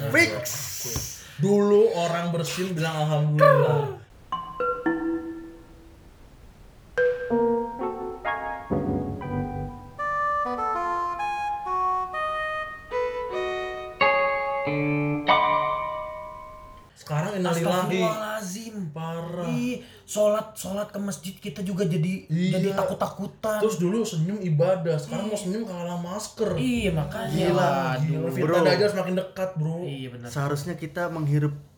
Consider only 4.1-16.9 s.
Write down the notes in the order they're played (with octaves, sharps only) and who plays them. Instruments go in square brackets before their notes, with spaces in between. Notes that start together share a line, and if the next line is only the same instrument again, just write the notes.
[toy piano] C6
B4
E4
[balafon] B4
[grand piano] A#3
[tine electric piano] C4 F#4 A4
D#5 F5 G#5 A#5 C#6 G#6
D2 G2 C#3 F#3 B3
G1 B3 G5 B5
[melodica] D5
B3
A4
F4
G#5
F#4
D#5
[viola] A4 B4
F#4 D#5
[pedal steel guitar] G#4 C#5
D3
D#5 F#5 B5 C6 D6